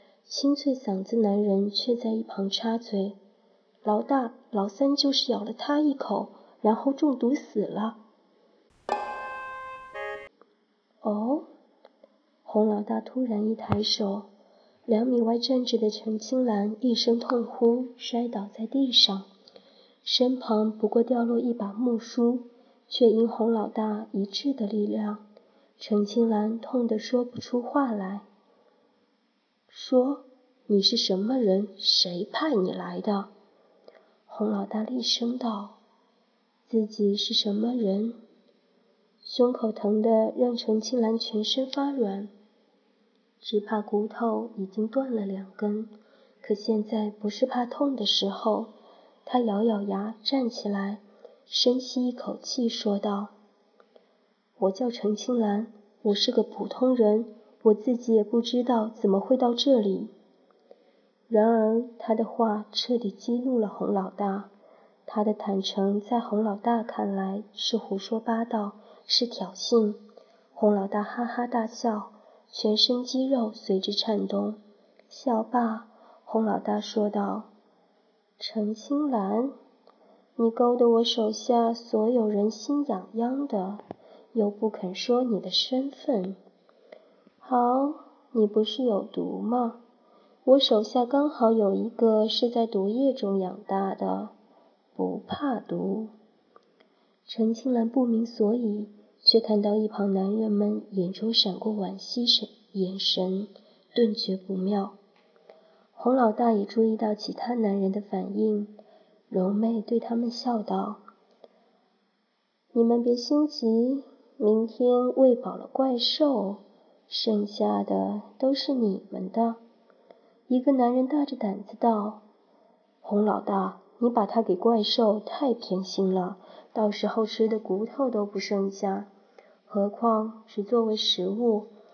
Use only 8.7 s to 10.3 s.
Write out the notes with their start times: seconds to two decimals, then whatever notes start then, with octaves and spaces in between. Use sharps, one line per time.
8.89 C5 D5 G#5
9.94 G#4 C#5 D#5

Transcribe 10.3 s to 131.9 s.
哦，洪老大突然一抬手，两米外站着的陈青兰一声痛呼，摔倒在地上，身旁不过掉落一把木梳，却因洪老大一致的力量。陈青兰痛得说不出话来，说：“你是什么人？谁派你来的？”洪老大厉声道：“自己是什么人？”胸口疼得让陈青兰全身发软，只怕骨头已经断了两根。可现在不是怕痛的时候，他咬咬牙站起来，深吸一口气，说道。我叫陈青兰，我是个普通人，我自己也不知道怎么会到这里。然而，他的话彻底激怒了洪老大。他的坦诚在洪老大看来是胡说八道，是挑衅。洪老大哈哈大笑，全身肌肉随之颤动。笑罢，洪老大说道：“程青兰，你勾得我手下所有人心痒痒的。”又不肯说你的身份。好，你不是有毒吗？我手下刚好有一个是在毒液中养大的，不怕毒。陈青兰不明所以，却看到一旁男人们眼中闪过惋惜神眼神，顿觉不妙。洪老大也注意到其他男人的反应，柔媚对他们笑道：“你们别心急。”明天喂饱了怪兽，剩下的都是你们的。一个男人大着胆子道：“洪老大，你把它给怪兽，太偏心了，到时候吃的骨头都不剩下。何况是作为食物，